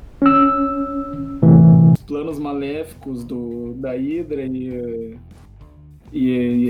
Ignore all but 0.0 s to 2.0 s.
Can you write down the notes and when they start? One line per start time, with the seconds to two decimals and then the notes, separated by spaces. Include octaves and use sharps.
0.22 C#4 E6
1.42 A2 C3 E3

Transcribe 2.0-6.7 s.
planos maléficos do, da Hydra e, e, e